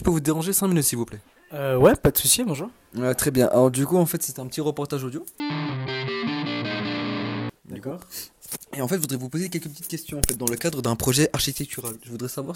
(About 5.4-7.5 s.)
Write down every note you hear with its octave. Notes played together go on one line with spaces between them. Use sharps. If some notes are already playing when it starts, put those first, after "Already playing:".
Already playing: D4
D#3
C3
C3 G4
A#3 G4
D#3 D4
A#2 D4
G#3 D#4
A#2 D4
G#3
A#2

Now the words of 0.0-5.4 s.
peux vous déranger 5 minutes s'il vous plaît Euh, ouais, pas de souci, bonjour. Ouais, Très bien, alors du coup en fait c'est un petit reportage audio.